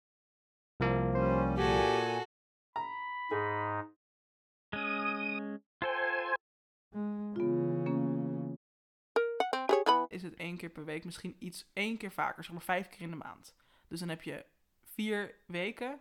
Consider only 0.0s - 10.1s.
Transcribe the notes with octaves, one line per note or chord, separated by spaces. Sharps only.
C2 F3 A#3
G3 C#4 C5
A#2 F#4 G4 A4 G#5
A#5 B5
G#2 D#4 G#4
G#3 C#4 D#6
F4 A4 C5 G5 G#5
G#3
C#3 E3 B3 F4
A#3 C#4
A#4
F#5
C4
G4 G#4 C#5
E3 B3 B5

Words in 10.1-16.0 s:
is het één keer per week. Misschien iets één keer vaker, zeg maar vijf keer in de maand. Dus dan heb je vier weken,